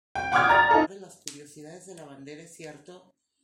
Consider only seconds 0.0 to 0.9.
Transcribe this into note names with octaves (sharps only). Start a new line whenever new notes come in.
G5
F#5 G5 D6 D#6 F6 G#6
D5 A#5 A6
D#4 F4 A4